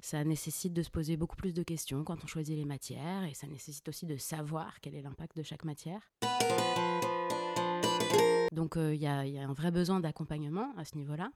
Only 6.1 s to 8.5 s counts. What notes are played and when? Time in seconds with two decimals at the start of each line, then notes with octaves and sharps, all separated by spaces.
6.22 B3 B4
6.40 A#4
6.50 F3
6.58 B4
6.76 F3
7.02 F3
7.30 D4
7.56 F3
7.83 D4 B4
8.00 B4
8.10 F3 G#4
8.18 A#4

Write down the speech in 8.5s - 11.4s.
Donc il y, y, a un vrai besoin d'accompagnement à ce niveau-là.